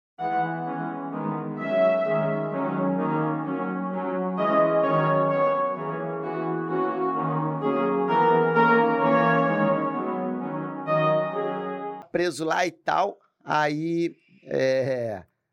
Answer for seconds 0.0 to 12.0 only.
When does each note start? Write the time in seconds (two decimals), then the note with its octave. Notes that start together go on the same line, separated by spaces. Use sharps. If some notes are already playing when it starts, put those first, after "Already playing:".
0.19 E3 G#3 B3 F#5
0.66 E3 G#3 C#4
1.12 D#3 G#3 B3
1.59 F#3 C#4 E5
2.05 D#3 G#3 C#4
2.52 D#3 F#3 C#4
2.98 D#3 A#3 C#4
3.44 F#3 C#4
3.91 F#3 C#4
4.37 E3 G#3 C#4 D#5
4.83 D#3 F#3 C#4 C#5
5.30 F#3 B3 C#5
5.76 E3 A#3 C#4 G#4
6.23 E3 B3 F#4
6.69 E3 A#3 C#4 F#4
7.15 D#3 A#3 C#4
7.62 F#3 A#3 C#4 G#4
8.08 E3 B3 A#4
8.54 D#3 A#3 C#4 A#4
9.01 E3 A#3 C#4 C#5
9.47 D#3 G#3 C#4
9.93 F#3 B3
10.40 D#3 F#3 C#4
10.86 D#3 F#3 C#4 D#5
11.33 F#3 C#4 G#4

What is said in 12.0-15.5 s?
preso lá e tal, aí é,